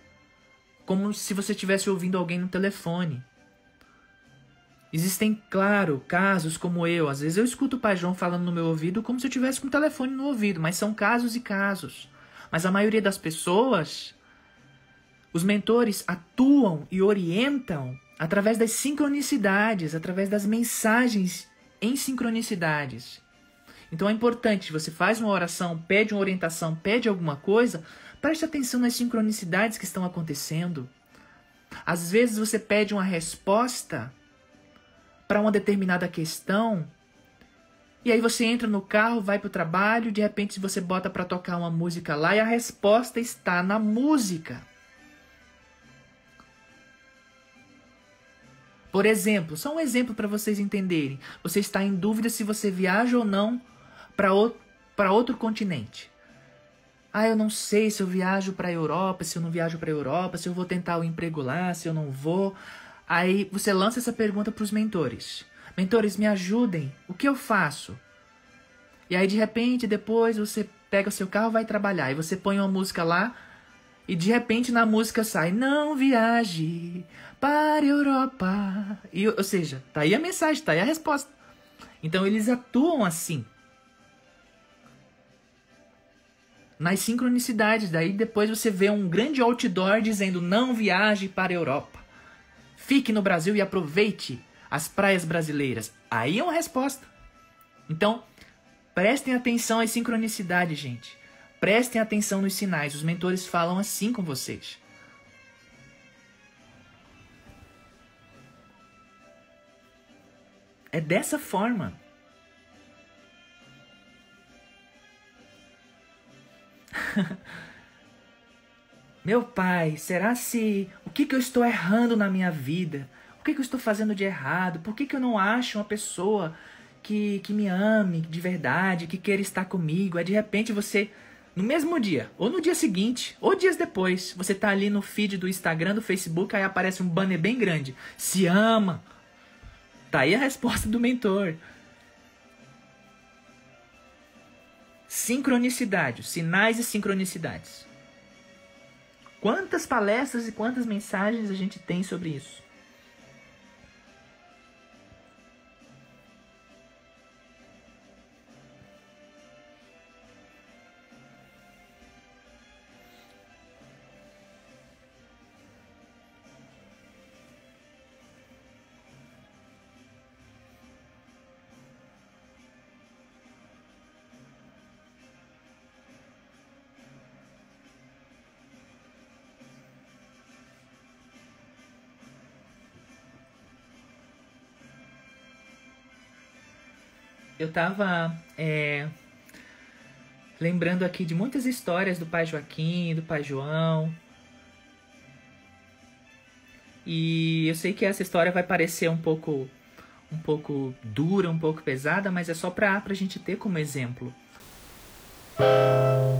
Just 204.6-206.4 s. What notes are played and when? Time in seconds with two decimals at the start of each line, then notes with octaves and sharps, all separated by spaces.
205.59 C3 G#4 C5 D#5 E5 G5